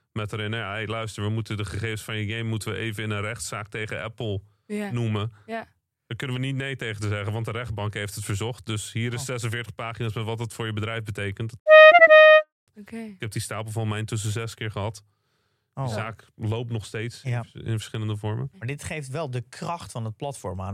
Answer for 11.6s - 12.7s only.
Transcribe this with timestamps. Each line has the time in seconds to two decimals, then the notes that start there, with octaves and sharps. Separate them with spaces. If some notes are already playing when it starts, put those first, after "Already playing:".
11.68 D#5
11.93 F5
12.00 E5
12.08 D#5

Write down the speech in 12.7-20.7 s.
Ik heb die stapel van mij intussen zes keer gehad. Oh. De zaak loopt nog steeds Ja. in, verschillende vormen. Maar dit geeft wel de kracht van het platform aan.